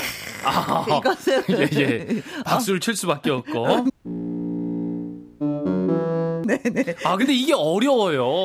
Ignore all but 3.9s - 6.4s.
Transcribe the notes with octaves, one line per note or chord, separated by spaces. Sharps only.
A#1
D3
F#2
E3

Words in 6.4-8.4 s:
네네. 아, 근데 이게 어려워요.